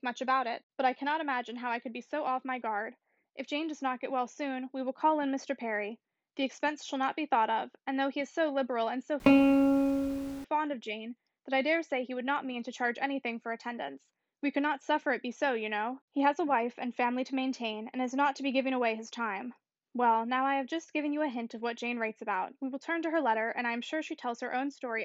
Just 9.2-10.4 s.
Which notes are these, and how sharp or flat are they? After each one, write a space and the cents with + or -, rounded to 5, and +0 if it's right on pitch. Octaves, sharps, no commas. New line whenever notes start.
C#4 -15